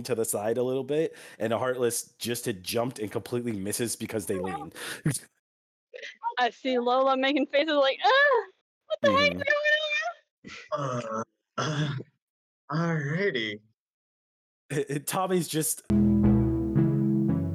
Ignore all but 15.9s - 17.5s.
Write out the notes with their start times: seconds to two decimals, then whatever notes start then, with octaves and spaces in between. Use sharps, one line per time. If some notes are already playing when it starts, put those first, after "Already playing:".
Already playing: E2 B2 G#3 E4
16.23 C#2 B2 G#3 E4
16.75 C#3 E3 G#3 E4
17.28 F#2 E3 C#4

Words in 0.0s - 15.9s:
to the side a little bit. And a heartless just had jumped and completely misses because they lean. I see Lola making faces like, ah, what the heck is Mhm. going on? Uh, uh, alrighty. Tommy's just